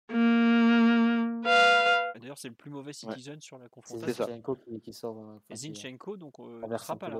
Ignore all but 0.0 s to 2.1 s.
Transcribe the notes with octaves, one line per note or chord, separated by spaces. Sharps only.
A#3
B4 F5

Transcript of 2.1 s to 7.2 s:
Et d'ailleurs, c'est le plus mauvais citizen sur la confrontation. C'est ça. Zinchenko qui, qui sort. euh, Et Zinchenko, donc, euh, ne sera pas là.